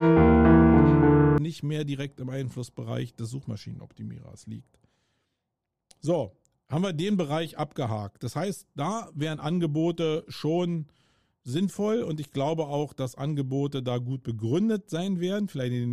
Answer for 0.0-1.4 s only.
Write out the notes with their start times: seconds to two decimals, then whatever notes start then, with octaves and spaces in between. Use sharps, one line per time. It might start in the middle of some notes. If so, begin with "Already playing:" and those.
Already playing: E3 A#4
0.16 D#2
0.45 E3
0.74 D3
1.03 D3